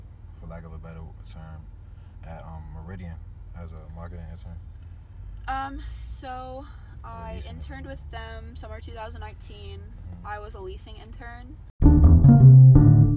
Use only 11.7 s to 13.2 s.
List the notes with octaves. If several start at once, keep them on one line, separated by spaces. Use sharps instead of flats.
D1 D#2 D4
D1 E2
C#3 A#3
C3
D#1 A2 D3 D4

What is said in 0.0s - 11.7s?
for lack of a better term, at um, Meridian as a marketing intern. Um, so I interned with them summer 2019. Mhm. I was a leasing intern.